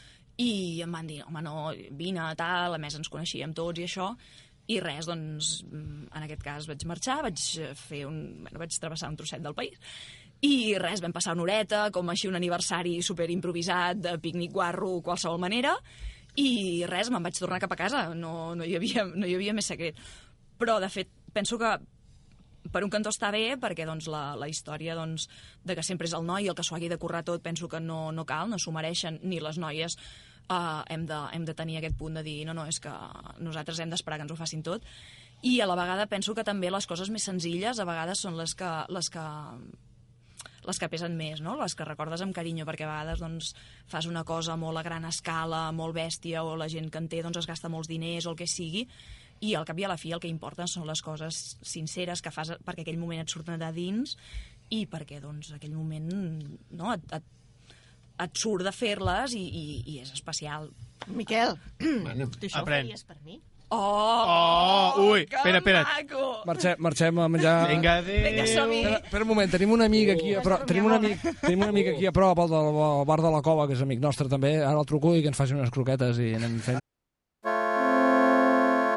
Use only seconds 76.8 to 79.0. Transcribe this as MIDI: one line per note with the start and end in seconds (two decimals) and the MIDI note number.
77.45 78.94 57
77.45 78.94 65
77.45 78.94 73
77.79 78.89 60